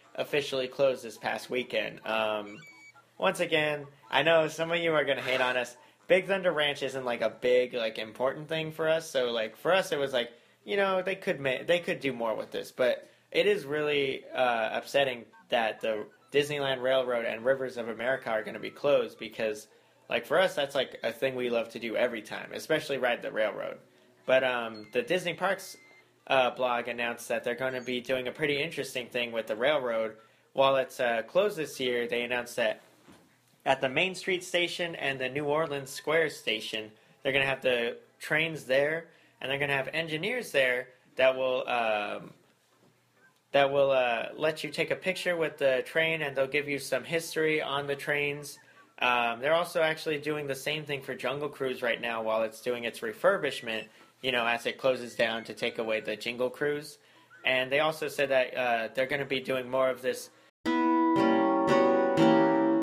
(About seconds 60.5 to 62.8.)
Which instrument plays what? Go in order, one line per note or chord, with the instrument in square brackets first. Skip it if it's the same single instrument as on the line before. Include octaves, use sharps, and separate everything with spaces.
[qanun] B3 E4 B4
G3 A#3 C#4
G3 B3 F#4 C#5
E3 A#3 C#4 G4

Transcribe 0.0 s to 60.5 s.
officially closed this past weekend. Um, once again, I know some of you are going to hate on us. Big Thunder Ranch isn't like a big, like important thing for us. So, like for us, it was like you know they could ma- they could do more with this, but it is really uh, upsetting that the Disneyland Railroad and Rivers of America are going to be closed because like for us that's like a thing we love to do every time especially ride the railroad but um, the disney parks uh, blog announced that they're going to be doing a pretty interesting thing with the railroad. While it's uh, closed this year they announced that at the main street station and the new orleans square station they're going to have the trains there and they're going to have engineers there that will um, that will uh, let you take a picture with the train and they'll give you some history on the trains. Um, they're also actually doing the same thing for Jungle Cruise right now while it's doing its refurbishment, you know, as it closes down to take away the Jingle Cruise. And they also said that uh, they're going to be doing more of this.